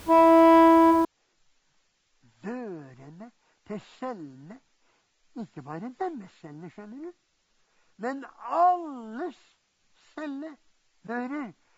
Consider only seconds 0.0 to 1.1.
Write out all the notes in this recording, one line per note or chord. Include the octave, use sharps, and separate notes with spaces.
E4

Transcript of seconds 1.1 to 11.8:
Dørene til cellene Ikke bare deres celler, skjønner du, men alles celledører